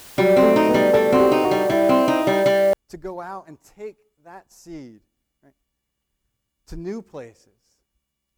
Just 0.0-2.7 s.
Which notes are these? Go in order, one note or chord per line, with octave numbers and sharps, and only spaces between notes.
F#3 G3
C4
A3
D#4
B3
G3
G3 A4
C4 F#4
G4
D#4
F#4
G3
G3 E4
C4
D#4
G3
G3